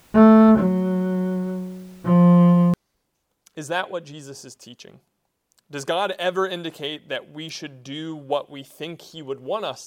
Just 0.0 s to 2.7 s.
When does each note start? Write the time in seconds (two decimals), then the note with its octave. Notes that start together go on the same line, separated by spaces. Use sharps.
0.14 A3
0.59 F#3
2.05 F3